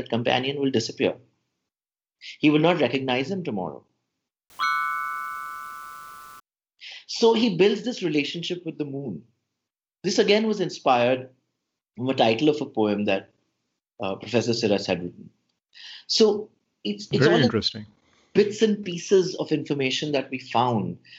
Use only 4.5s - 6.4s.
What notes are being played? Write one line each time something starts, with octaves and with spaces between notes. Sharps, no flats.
C6 D6 E6 F#6 C#7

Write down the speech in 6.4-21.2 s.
So he builds this relationship with the moon. This again was inspired from a title of a poem that uh, Professor Siras had written. So it's it's Very all interesting. bits and pieces of information that we found